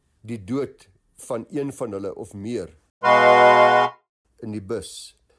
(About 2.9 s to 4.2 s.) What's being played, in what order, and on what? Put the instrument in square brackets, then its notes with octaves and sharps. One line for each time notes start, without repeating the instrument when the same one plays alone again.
[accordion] B2 G#3 F#4 B4 F5 C6